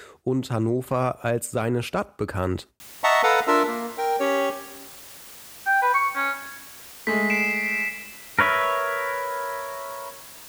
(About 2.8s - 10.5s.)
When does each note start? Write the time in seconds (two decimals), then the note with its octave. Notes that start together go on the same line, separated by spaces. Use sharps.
3.04 D#5 E5 F#5 A5 A#5 C#6
3.23 A4 B4 F5 F#5 A#5
3.47 D4 F4 A#4 E5 E6
3.67 A#3
3.98 A#4 G5
4.20 C#4 G4 C#5
5.66 G5
5.82 B4
5.94 C#6
6.15 C#4
7.07 G#3 A3 B6
7.30 C7 D7 E7
8.39 A#4 B4 C#5 E5